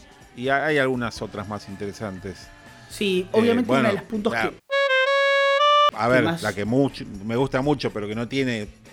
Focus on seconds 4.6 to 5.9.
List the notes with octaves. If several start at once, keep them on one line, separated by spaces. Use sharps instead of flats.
C#5
C5
C#5
D5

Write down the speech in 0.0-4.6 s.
y hay, algunas otras más interesantes. Sí, Eh, obviamente bueno, uno de los puntos la- que.